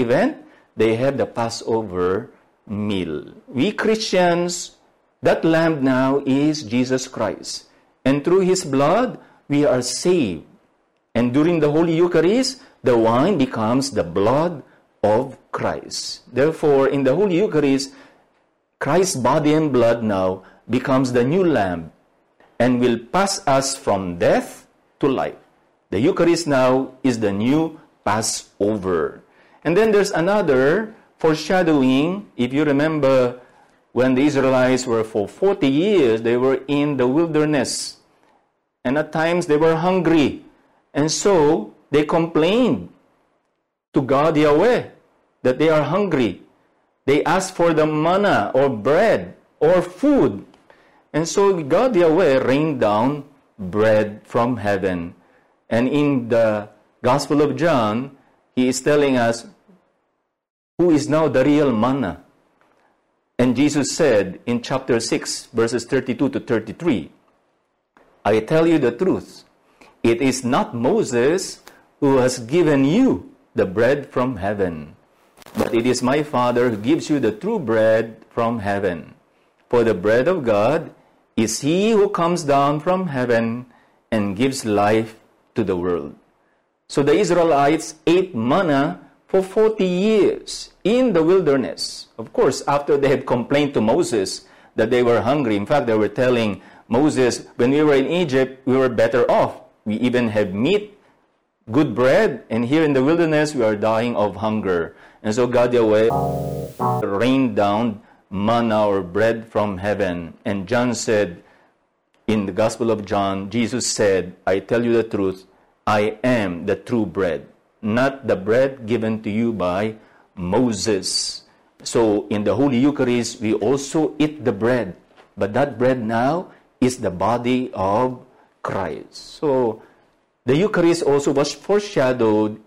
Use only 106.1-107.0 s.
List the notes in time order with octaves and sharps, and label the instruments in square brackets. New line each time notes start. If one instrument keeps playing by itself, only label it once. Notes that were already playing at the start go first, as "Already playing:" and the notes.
Already playing: [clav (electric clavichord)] D#2 C#3 F#3 B3
B2 F#3 A3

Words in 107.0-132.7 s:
rained down manna or bread from heaven. And John said, in the Gospel of John, Jesus said, I tell you the truth, I am the true bread, not the bread given to you by Moses. So in the Holy Eucharist, we also eat the bread. But that bread now is the body of Christ. So the Eucharist also was foreshadowed